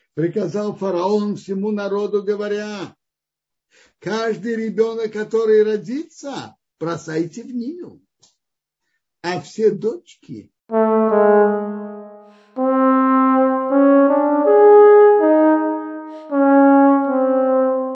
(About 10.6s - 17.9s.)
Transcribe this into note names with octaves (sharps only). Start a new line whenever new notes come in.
A3
G#3
C4
C#4
D4
G#4
D#4
C#4
C4